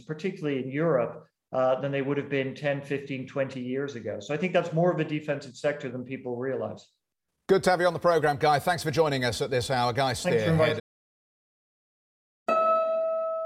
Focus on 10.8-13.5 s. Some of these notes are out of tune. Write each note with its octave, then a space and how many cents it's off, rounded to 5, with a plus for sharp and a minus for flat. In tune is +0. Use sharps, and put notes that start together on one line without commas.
E5 -25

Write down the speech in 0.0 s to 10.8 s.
particularly in Europe, uh, than they would have been 10, 15, 20 years ago. So I think that's more of a defensive sector than people realize. Good to have you on the programme, Guy. Thanks for joining us at this hour. Guy Stear, head